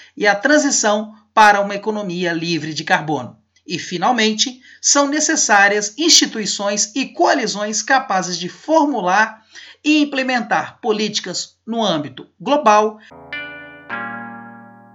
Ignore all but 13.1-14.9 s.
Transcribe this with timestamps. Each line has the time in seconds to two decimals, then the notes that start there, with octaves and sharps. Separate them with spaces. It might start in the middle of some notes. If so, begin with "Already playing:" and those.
Already playing: E2 C#3
13.33 D4 D5
13.90 A#2 G3 A#3 C#4